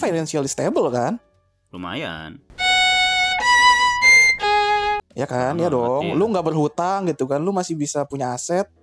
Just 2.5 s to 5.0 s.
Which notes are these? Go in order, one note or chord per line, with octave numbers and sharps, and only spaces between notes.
F#5
B5
C7
G#4